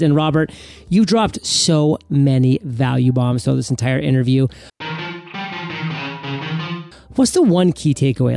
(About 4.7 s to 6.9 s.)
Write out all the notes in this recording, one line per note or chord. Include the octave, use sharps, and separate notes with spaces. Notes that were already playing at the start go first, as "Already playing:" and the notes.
D#3
F3
G3
F3
D#3
C3
C#3
C#3
D#3
F3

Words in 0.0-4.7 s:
And Robert, you dropped so many value bombs throughout this entire interview.